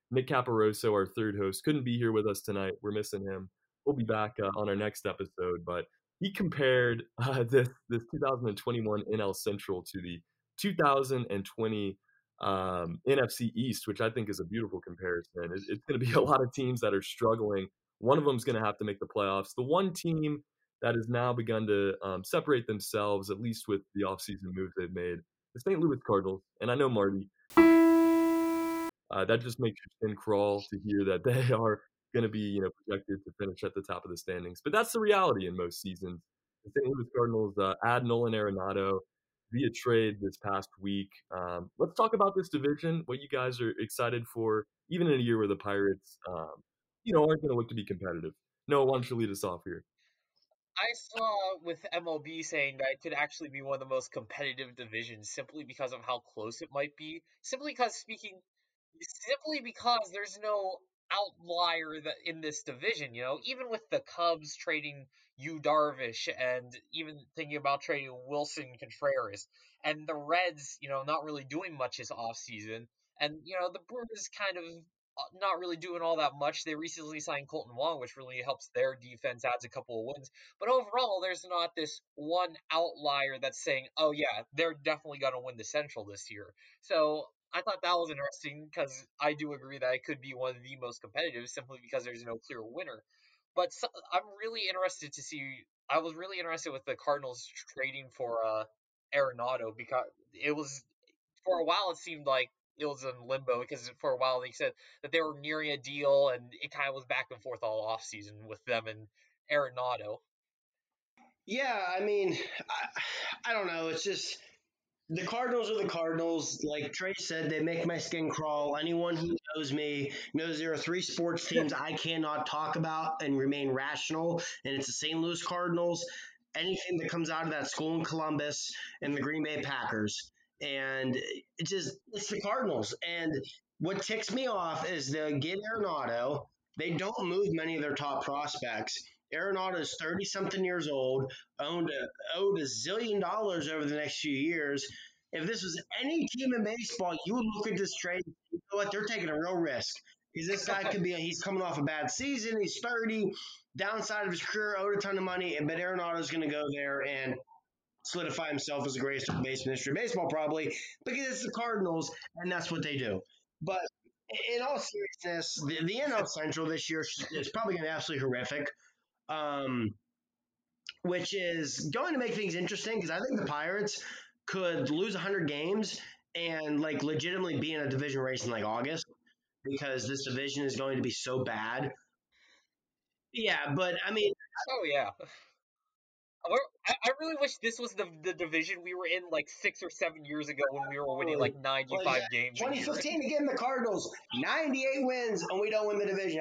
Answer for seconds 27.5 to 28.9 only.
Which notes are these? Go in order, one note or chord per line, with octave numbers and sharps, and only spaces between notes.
E4